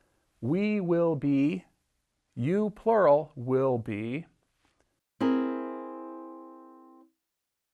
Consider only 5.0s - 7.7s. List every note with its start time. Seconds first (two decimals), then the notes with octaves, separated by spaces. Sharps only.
5.20 C4 E4 G#4 A#4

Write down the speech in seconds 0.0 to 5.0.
we will be, you plural will be,